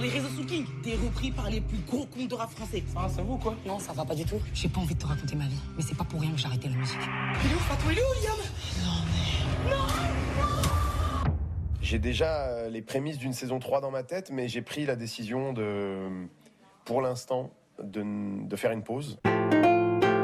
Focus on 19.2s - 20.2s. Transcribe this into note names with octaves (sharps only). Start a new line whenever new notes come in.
A2 F3 A3 G4
D#4
F4
A2 F3 A3 G4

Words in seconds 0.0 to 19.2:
les réseaux sociaux, t'es repris par les plus gros comptes de rap français. Ah, ça vaut quoi? Non, ça va pas du tout. J'ai pas envie de te raconter ma vie, mais c'est pas pour rien que j'ai arrêté la musique. Il est où, Fatou Il est où, Liam J'ai déjà euh, les prémices d'une saison 3 dans ma tête, mais j'ai pris la décision de, pour l'instant, de, de faire une pause